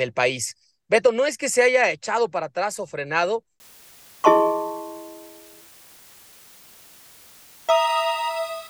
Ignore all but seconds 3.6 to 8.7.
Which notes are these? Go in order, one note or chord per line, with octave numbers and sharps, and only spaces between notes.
E4 G#4 D#5 A5 C6 C#6
E5 A#5 D#6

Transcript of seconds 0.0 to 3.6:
el país. Beto, no es que se haya echado para atrás o frenado,